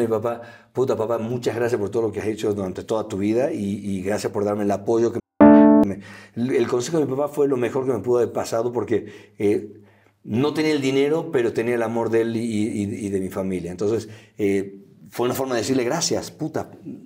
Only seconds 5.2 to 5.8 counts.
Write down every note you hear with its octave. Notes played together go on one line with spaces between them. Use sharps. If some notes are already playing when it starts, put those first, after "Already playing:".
A3 D4